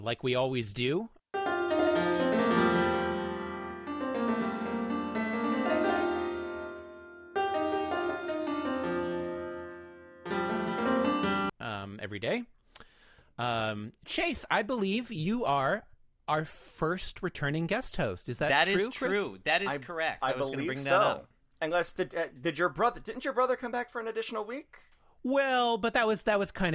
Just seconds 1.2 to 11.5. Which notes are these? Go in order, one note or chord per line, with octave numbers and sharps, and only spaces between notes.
G4
F4
D#4
F4
D#4
F3
C4
A3
A#3
F3
G3
G3
F3
D4
C4
A#3
A3
G3
A#3
D4
A3
A#3
D4
C4
F4
D#4
G4
F4
G4
D#4
G4
F4
F4
D#4
D4
C4
F3
F3
G3
A3
G3
A#3
C4
D4
G3